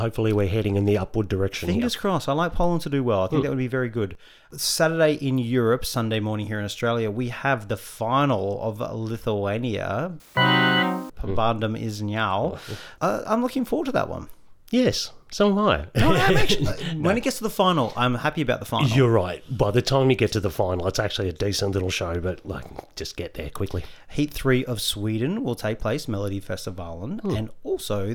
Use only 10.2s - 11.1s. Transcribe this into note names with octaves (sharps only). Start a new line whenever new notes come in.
C3 F#3 C4 D#4 B5 F#6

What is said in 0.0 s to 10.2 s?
hopefully we're heading in the upward direction here. Fingers crossed. I like Poland to do well. I think that would be very good. Saturday in Europe, Sunday morning here in Australia, we have the final of Lithuania.